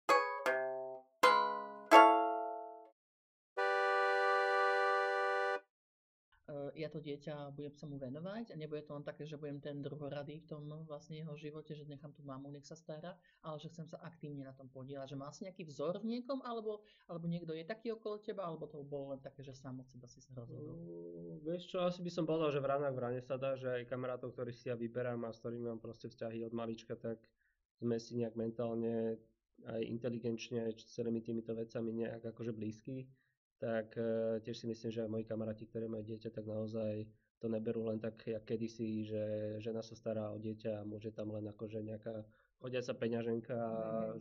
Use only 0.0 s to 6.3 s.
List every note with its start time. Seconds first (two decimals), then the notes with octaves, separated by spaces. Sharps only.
0.09 G#4 B4 C#5
0.46 C3
1.23 C#3 G#3 B4 C6
1.91 E4 A4 C#5 F5
3.58 G4 B4 D5